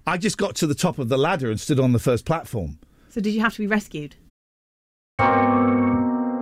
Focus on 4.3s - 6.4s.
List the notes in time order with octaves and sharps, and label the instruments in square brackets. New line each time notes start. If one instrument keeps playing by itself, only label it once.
[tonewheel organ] G#2 C#6 [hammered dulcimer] B2 A#3 C4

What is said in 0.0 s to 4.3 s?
I just got to the top of the ladder and stood on the first platform. So did you have to be rescued?